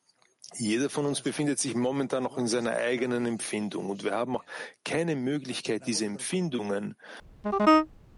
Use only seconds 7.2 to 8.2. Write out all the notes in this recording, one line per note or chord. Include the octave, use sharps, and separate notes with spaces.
G#3
G4
G#3
D#4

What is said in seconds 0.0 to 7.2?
Jeder von uns befindet sich momentan noch in seiner eigenen Empfindung und wir haben auch keine Möglichkeit, diese Empfindungen